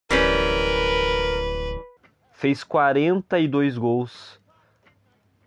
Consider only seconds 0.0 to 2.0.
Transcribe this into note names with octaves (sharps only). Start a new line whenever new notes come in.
D1 E3 G3 C#4 A#4 B4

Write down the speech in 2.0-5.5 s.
fez 42 gols